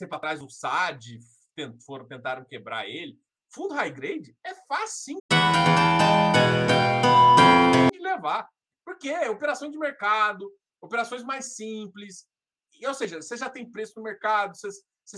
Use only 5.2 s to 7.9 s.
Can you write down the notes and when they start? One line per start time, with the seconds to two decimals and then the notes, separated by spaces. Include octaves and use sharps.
5.31 E2 E5 F#5
5.53 F5 G5
5.66 E2
5.76 G5 A5
5.99 G#3 G5 A5
6.34 B2 F#5 G#5
6.68 B2 F5 G5
7.03 B3
7.37 F2 F5 G5
7.73 C3